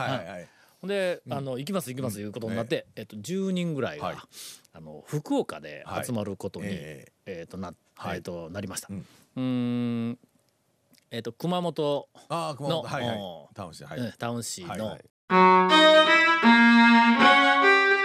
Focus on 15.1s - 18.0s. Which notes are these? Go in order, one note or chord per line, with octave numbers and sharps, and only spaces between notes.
F#3
D#4 D#5
E4
A#3
C#4 F#5
G4